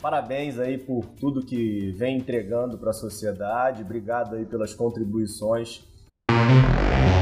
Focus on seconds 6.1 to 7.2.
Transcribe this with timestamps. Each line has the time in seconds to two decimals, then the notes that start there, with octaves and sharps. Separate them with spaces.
6.29 A#2
6.48 C3
6.62 E1
6.78 G1
6.91 C2
7.06 F#2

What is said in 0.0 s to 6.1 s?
Parabéns aí por tudo que vem entregando para a sociedade. Obrigado aí pelas contribuições